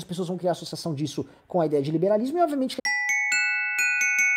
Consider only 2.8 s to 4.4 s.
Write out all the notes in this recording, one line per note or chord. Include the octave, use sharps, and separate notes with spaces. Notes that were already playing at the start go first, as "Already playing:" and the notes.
G#5 B6
C#7
F#6 E7
F#6 D#7
C#7
C#7